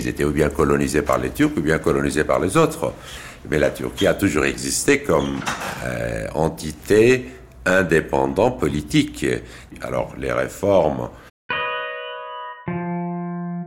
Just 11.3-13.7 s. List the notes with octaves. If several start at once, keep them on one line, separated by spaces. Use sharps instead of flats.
B4 C#5 D#5
F3